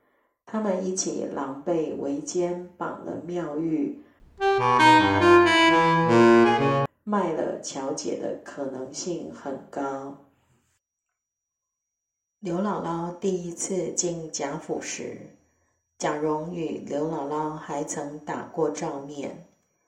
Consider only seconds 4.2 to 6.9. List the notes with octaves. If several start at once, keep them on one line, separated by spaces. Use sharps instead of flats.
G4
B2
D#4
G2
F4
E4
E3
A#2
G#4
C#3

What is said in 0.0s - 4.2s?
他们一起狼狈为奸，绑了妙玉，